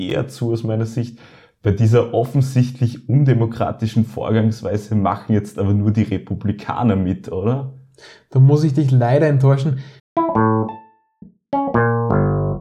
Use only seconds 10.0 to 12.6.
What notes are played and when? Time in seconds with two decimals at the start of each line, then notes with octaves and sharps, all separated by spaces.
10.17 E4
10.35 A2
10.69 A5
11.53 C#4
11.74 A#2
12.10 G1